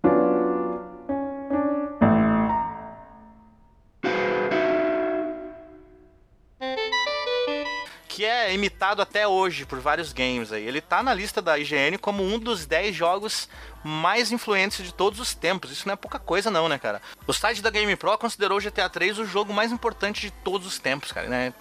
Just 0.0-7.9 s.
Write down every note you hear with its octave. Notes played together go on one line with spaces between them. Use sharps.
F#3 B3 C#4 D4 F4
C#4
C#4 D4
A1 A3
A#5
F#4 G#4 B4 C5 F5
D#4 F#4 E5 F5
C4
A4
B5
D5
B4
D4
B5